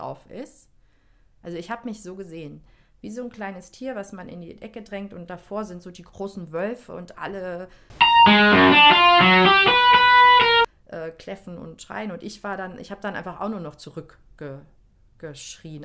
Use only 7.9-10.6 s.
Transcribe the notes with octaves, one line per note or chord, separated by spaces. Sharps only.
A#5
G#3
F#2
D4
F4
F#3
G4
B4
B4
A#4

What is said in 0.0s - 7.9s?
drauf ist. Also ich habe mich so gesehen, wie so ein kleines Tier, was man in die Ecke drängt und davor sind so die großen Wölfe und alle